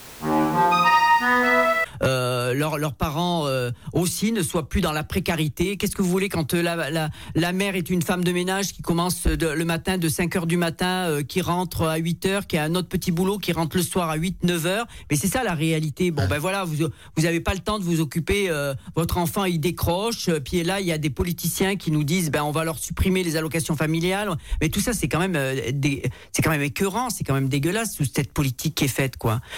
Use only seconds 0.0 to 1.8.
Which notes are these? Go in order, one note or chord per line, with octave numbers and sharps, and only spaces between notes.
D#2
F3
D#6
A#5
B3
E5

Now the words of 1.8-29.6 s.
euh, leurs leurs parents euh, aussi ne soient plus dans la précarité. Qu'est-ce que vous voulez quand euh, la, la, la mère est une femme de ménage qui commence de- le matin de 5 heures du matin, euh, qui rentre à 8 heures, qui a un autre petit boulot, qui rentre le soir à 8, 9 heures? Mais c'est ça la réalité. Bon, ben voilà, vous vous avez pas le temps de vous occuper. votre enfant, il décroche. Puis là, il y a des politiciens qui nous disent, ben on va leur supprimer les allocations familiales. Mais tout ça, c'est quand même euh, c'est quand même écœurant, c'est quand même dégueulasse toute cette politique qui est faite, quoi.